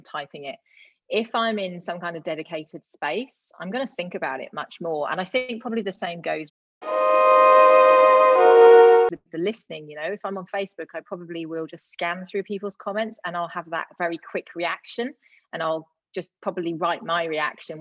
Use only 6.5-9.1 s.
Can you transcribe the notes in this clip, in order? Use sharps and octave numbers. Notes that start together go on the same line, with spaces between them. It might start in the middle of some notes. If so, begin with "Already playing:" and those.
C5 D#5
F#4 A#4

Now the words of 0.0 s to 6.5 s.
typing it. If i'm in some kind of dedicated space i'm going to think about it much more. And i think probably the same goes